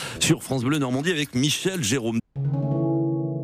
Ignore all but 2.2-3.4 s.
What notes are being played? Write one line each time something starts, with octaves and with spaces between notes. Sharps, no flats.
C#3
D#3
C#4
A3
E3